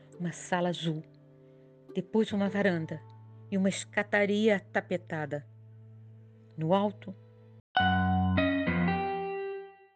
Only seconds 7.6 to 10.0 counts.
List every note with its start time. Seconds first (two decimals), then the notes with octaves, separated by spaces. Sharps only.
7.77 F#2 F#5
8.37 C#4 D#5
8.67 F2 F3 B3
8.88 G4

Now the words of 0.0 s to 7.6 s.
uma sala azul, depois, uma varanda e uma escataria tapetada. No alto,